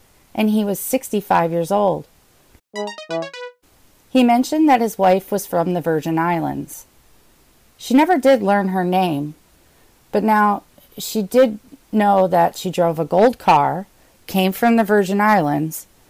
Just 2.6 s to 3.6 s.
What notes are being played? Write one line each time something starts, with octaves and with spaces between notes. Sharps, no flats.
G#3 B5
A#5
D#5
E3 B4
C#5
B4